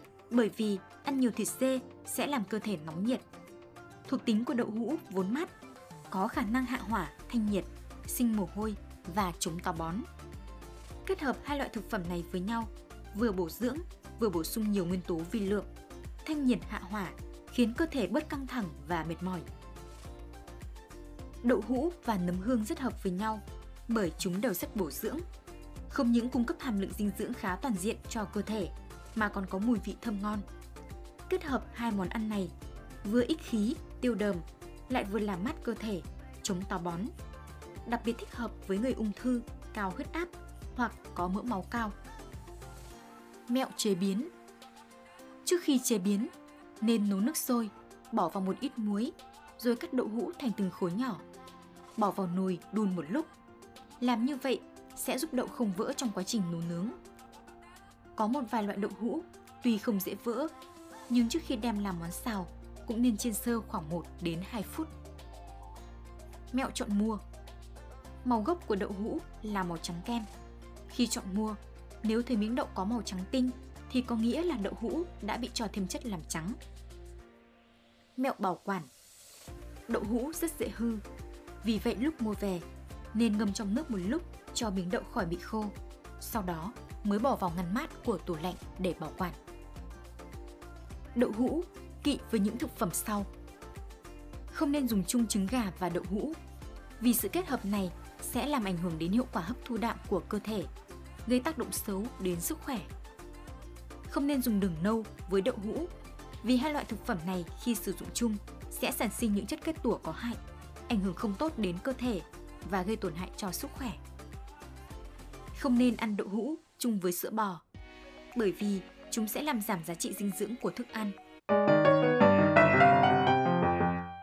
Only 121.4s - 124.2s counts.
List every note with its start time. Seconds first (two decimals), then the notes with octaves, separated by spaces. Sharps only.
121.49 G#3 D5
121.67 D#3 D5
121.85 D#3 C#5
122.02 B3
122.20 G2 D5
122.38 D#3
122.56 G1 E5
122.73 C3
122.80 F5
122.92 G1
123.03 F#5
123.10 C3
123.26 C3 G5
123.45 F3
123.62 F2
123.80 F2